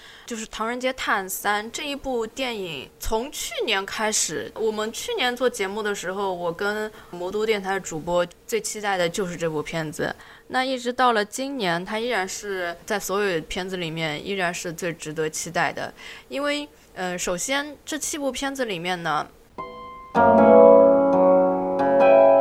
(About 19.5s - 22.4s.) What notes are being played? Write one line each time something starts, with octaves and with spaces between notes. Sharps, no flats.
C6
F#2 A2 A#3
C#4 E4 B4 C#5
F#3
C#3
E5 G5 G#5 B5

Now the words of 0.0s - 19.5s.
就是《唐人街探案三》这一部电影，从去年开始，我们去年做节目的时候，我跟魔都电台的主播最期待的就是这部片子。那一直到了今年，它依然是在所有片子里面依然是最值得期待的，因为。呃，首先这七部片子里面呢，